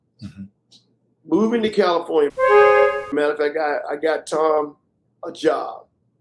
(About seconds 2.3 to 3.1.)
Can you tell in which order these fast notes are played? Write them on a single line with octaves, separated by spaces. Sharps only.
C5 C#5 G#4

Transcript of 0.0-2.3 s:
mm-hmm. moving to California.